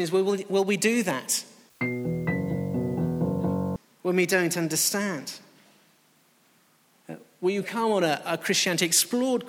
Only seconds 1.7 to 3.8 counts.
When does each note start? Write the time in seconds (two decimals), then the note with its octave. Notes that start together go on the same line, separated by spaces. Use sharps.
1.81 B2 C7
2.05 E2
2.27 F#1 B6
2.50 F#1
2.74 B2
2.97 E2
3.21 F#1
3.44 F#1